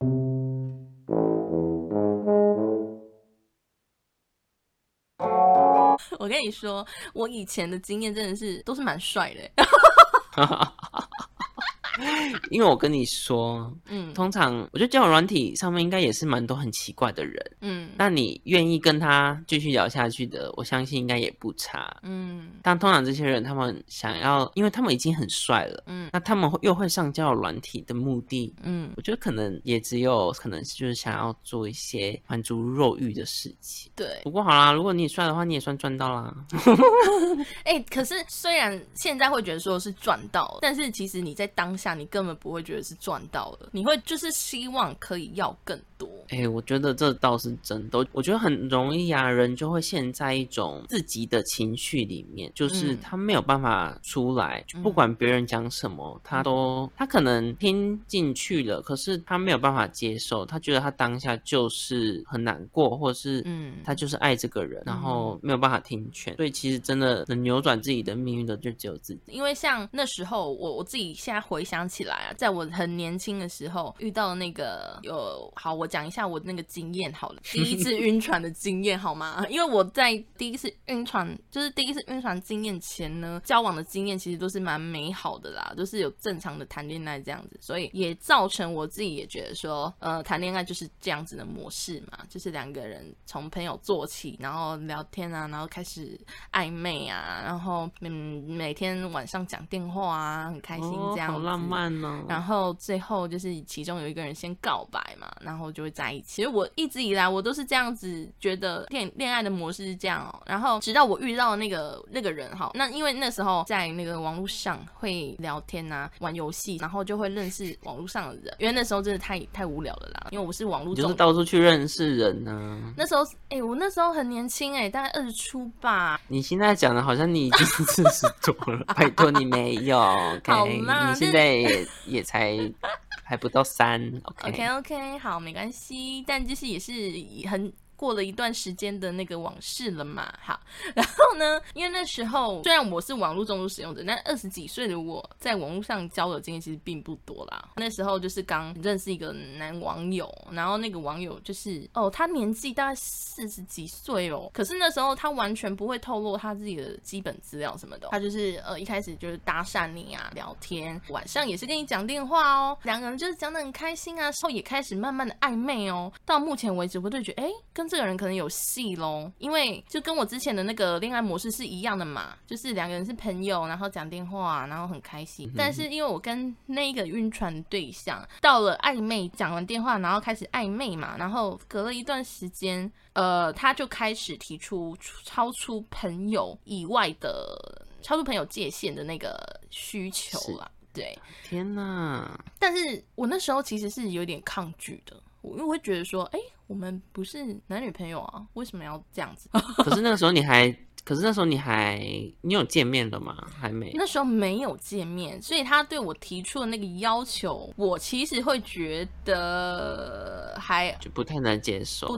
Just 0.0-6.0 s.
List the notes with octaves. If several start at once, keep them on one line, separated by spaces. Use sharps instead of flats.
C3
A1
E2
G#2
G#3
A2
F3 F#3 A3
F#2 C#3
C#5 D5 G#5 B5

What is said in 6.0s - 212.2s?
我跟你说，我以前的经验真的是都是蛮帅的。因为我跟你说，嗯通常我觉得交友软体上面应该也是蛮多很奇怪的人，嗯那你愿意跟他继续聊下去的，我相信应该也不差。嗯但通常这些人，他们想要，因为他们已经很帅了，嗯那他们会又会上交友软体的目的，嗯，我觉得可能也只有可能就是想要做一些满足肉欲的事情。对。不过好啦，如果你帅的话，你也算赚到啦。哎、可是虽然现在会觉得说是赚到，但是其实你在当下你根本不会觉得是赚到了，你会就是希望可以要更多。哎、我觉得这倒是真的。我觉得很容易啊，人就会陷在一种自己的情绪里面，就是嗯他没有办法出来，就不管别人讲什么，他都他可能听进去了，可是他没有办法接受，他觉得他当下就是很难过，或是嗯他就是爱这个人，然后没有办法听劝，所以其实真的能扭转自己的命运的就只有自己。因为像那时候我我自己现在回想起来啊，在我很年轻的时候遇到那个有好，我讲一下我那个经验好了， 第一次晕船的经验好吗？因为我在第一次晕船，就是第一次晕船经验前呢，交往的经验其实都是蛮美好的啦，都是有正常的谈恋爱这样子，所以也造成我自己也觉得说，呃，谈恋爱就是这样子的模式嘛，就是两个人从朋友做起，然后聊天啊，然后开始暧昧啊，然后嗯，每天晚上讲电话啊，很开心哦这样子。好浪漫哦！然后最后就是其中有一个人先告白嘛，然后就会在一起。其实我一直以来我都是这样子觉得恋恋爱的模式是这样哦。然后直到我遇到那个那个人哈，那因为那时候在那个网络上会聊天啊，玩游戏，然后就会认识网络上的人。因为那时候真的太太无聊了啦，因为我是网络就是到处去认识人呢、那时候，哎、我那时候很年轻哎、大概二十出吧。你现在讲的好像你已经四十多了， 拜托你没有，OK？好啦你现在也也才 还不到三，OK？, OK OK，好，没关系，但就是也是 很。过了一段时间的那个往事了嘛，好，然后呢，因为那时候虽然我是网络重度使用者，但二十几岁的我在网络上交友经验其实并不多啦。那时候就是刚认识一个男网友，然后那个网友就是哦，他年纪大概四十几岁哦，可是那时候他完全不会透露他自己的基本资料什么的，他就是呃一开始就是搭讪你啊，聊天，晚上也是跟你讲电话哦，两个人就是讲得很开心啊，之后也开始慢慢的暧昧哦。到目前为止，我都觉得哎，跟这个人可能有戏喽，因为就跟我之前的那个恋爱模式是一样的嘛，就是两个人是朋友，然后讲电话，然后很开心。但是因为我跟那个晕船对象到了暧昧，讲完电话，然后开始暧昧嘛，然后隔了一段时间，呃，他就开始提出超出朋友以外的、超出朋友界限的那个需求啦。对，天哪！但是我那时候其实是有点抗拒的，因为我会觉得说，哎、我们不是男女朋友啊，为什么要这样子？可是那个时候你还，可是那时候你还，你有见面了吗？还没。那时候没有见面，所以他对我提出的那个要求，我其实会觉得还就不太能接受不。